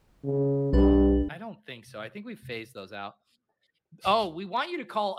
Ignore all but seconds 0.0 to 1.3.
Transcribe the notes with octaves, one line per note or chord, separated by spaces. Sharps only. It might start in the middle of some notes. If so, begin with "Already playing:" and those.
C#3
B1 G3 D4 B4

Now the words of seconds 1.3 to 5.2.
I don't think so. I think we've phased those out. Oh, we want you to call.